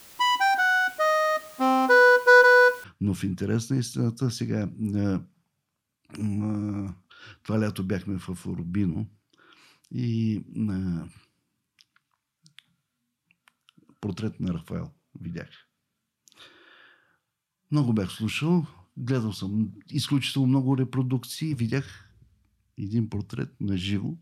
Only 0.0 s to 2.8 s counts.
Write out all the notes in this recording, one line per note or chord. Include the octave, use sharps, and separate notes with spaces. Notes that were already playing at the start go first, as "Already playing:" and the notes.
B5
G5
F#5
D#5
C4
B4
B4
B4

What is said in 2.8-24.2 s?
Но в интерес на истината сега а, а, това лято бяхме в Рубино и а, портрет на Рафаел видях. Много бях слушал, гледал съм изключително много репродукции, видях един портрет на живо